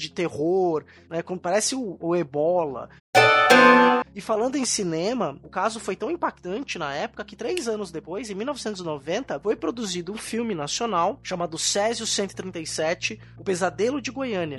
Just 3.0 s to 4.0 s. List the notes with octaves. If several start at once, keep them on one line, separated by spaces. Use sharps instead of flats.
A4 D5 D#5 F#5
F3 B3 C4 D4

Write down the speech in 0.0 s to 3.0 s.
de terror, né? Como parece o, o Ebola.